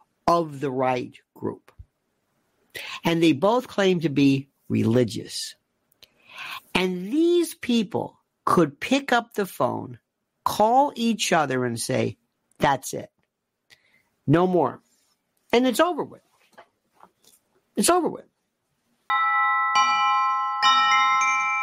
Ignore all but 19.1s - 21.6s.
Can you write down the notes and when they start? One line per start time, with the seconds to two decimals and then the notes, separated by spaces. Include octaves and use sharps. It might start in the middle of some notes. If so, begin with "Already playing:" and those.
Already playing: G#5 C6 E6 B6
19.75 G#5 C6 E6
20.63 G#5 C6 E6 A#6
20.91 C7
21.21 D7